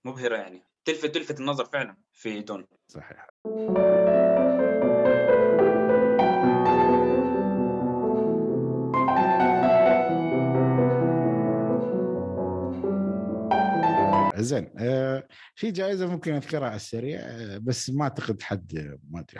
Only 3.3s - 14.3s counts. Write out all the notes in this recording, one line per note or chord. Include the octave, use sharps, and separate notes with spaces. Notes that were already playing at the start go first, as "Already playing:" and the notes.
A3
F#3
D5
A2
E5
C4
C4 D5
A3 C5
B2 D5
B2 C5
A3 B4
E3
G4
A2
B4
C4
F#3 G5
B2
E2 A5
B3
C4
G3
B2
B2
A3
E3
C3
C4
C4 C6
G5
F#3 A5
B2 F#5
B2 E5
B3 F#5
E3
C3
C3
B3
E3
A2
A2
B3
F#3
F#2
F#2
C4
G3
A2
A2
G3 G5
E3
A5
G2
B5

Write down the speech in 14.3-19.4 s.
زين آه في جائزة ممكن أذكرها على السريع آه بس ما أعتقد حد ما أدري